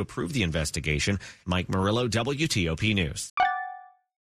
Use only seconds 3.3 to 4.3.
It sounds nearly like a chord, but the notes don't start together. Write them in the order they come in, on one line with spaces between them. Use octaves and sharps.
D6 F#5 G5 A6